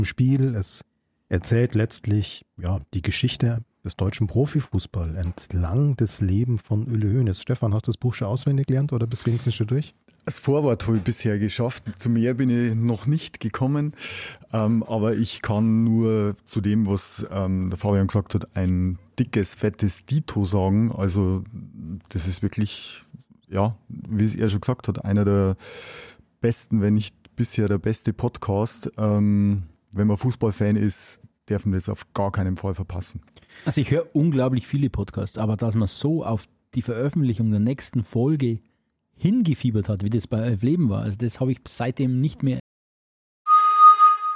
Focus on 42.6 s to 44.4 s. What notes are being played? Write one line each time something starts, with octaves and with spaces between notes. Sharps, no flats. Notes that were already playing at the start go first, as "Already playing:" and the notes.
D#6